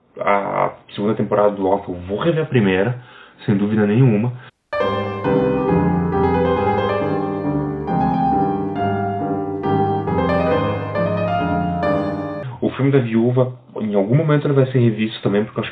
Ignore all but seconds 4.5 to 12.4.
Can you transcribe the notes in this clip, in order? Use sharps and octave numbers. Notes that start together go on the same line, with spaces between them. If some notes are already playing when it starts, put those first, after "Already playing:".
D5
G#2 G3 C5
C2 C3 D#3 G3 B4
G4
F2 D3 F3 G#3 G#4
F2 C3 G3 G4
G#4
B4
C5
G#2 G3 G#4
G#4
C5
D5
G2 D#3 G3
D2 D3 G3
D2 C3 F3 G#3 G5
G#5
G5
G2 D#3 G3
G#2 G3 F5
G2 D#3 G3
G#2 D#3 G3 G4
F2 C3 G3 G#4
C5
D5
D#5
B4
G#2 D#3 G#3 C5
G#2 F3 G#3 D5
D#5
D#5
F5
F2 D3 G#3
G2 D#3 G#3 D5